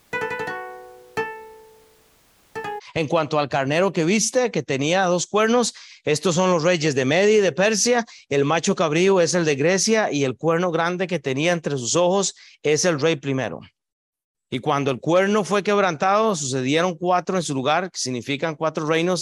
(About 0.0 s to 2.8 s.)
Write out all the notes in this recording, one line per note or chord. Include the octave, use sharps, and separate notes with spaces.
B4
A4
B4
A4
F#4
A4
A4
G#4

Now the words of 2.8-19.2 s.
En cuanto al carnero que viste, que tenía dos cuernos, estos son los reyes de Media y de Persia. El macho cabrío es el de Grecia y el cuerno grande que tenía entre sus ojos es el rey primero. Y cuando el cuerno fue quebrantado, sucedieron cuatro en su lugar, que significan cuatro reinos